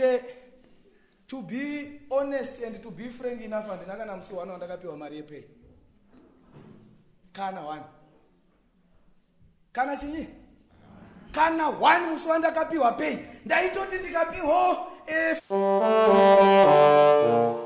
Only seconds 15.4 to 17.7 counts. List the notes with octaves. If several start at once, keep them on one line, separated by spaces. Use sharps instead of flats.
G3
A3
G3
G3
D3
A#2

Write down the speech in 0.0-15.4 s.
uh, to be honest and to be frank enough handina kana musi wano wandakapiwa mari yepei kana one kana chinyi? Kana one musi wandakapiwa pei ndaitoti ndikapiwawo eh,